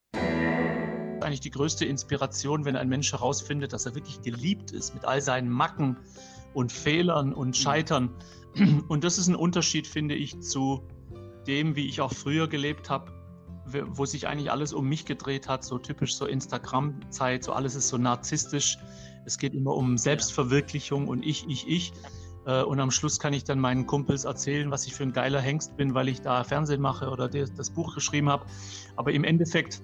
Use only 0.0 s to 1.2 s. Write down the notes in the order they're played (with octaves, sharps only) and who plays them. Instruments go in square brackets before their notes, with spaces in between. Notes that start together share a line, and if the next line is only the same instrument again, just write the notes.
[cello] E2 [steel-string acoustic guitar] F#3 A3 E4